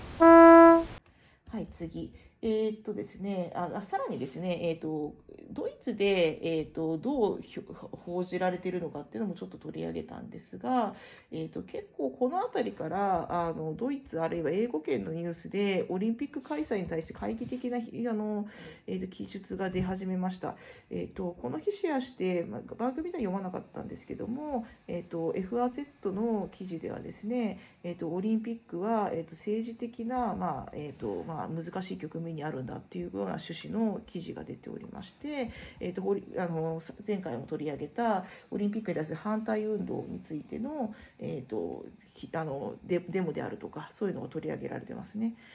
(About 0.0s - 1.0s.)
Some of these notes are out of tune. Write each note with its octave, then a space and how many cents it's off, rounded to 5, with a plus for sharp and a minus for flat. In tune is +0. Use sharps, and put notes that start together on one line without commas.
E4 +15